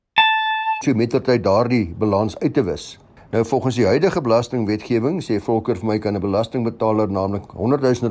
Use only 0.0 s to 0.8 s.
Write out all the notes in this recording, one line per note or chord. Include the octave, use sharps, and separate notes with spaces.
A5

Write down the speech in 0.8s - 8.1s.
so mettertyd daardie balans uit te wis. Nou volgens die huidige belastingwetgewing sê Volker vir my kan 'n belastingbetaler naamlik 100 000